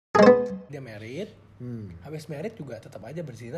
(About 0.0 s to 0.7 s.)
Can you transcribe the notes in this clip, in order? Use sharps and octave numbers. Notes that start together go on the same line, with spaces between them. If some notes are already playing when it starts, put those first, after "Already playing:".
G#3 B3 G#4 C5